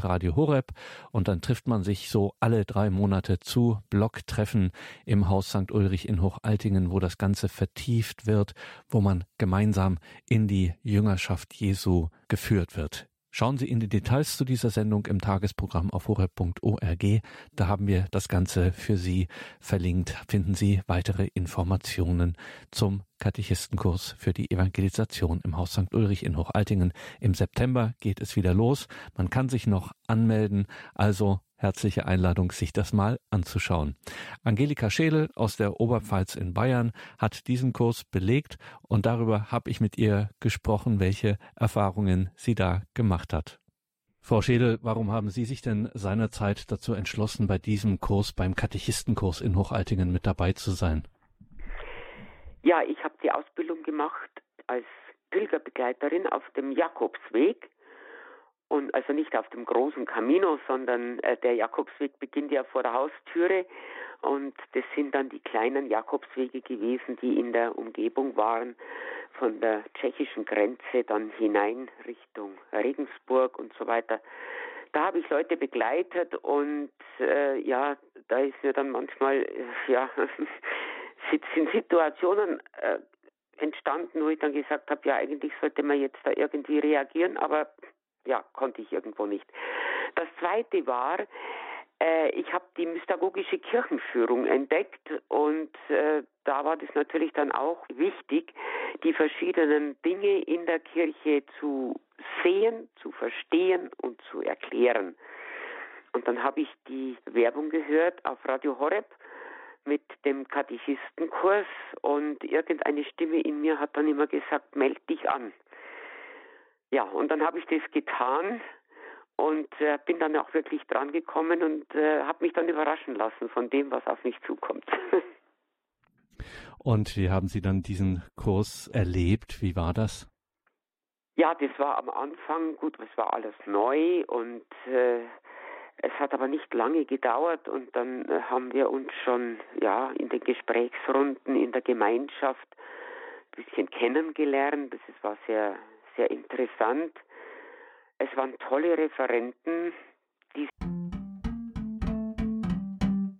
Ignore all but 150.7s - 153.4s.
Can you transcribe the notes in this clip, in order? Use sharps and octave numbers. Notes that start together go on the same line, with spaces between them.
F3
G3
A#3
A3
G3
A3
A3
F3
G3
G3